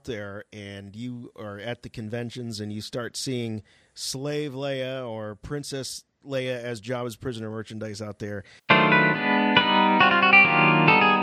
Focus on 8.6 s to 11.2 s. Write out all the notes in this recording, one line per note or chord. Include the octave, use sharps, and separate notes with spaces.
D#3 F#3 A3 D4 F4 C5
B4
G#3 B3 D4
G3 B3 D#4 B4
G3 C4 F4 F#4
F4
F#4
G4
D#3 F#3 A#3 D4 F4
G3 B3 D#4 A4
G#4